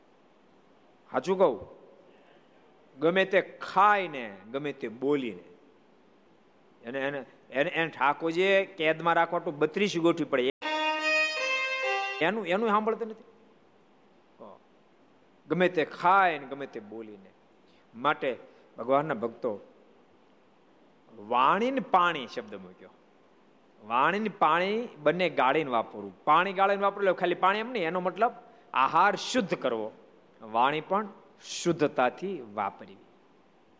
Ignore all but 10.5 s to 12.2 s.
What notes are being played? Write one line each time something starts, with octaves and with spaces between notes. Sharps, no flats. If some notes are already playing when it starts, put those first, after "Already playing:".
D#4
D#5
C5
G4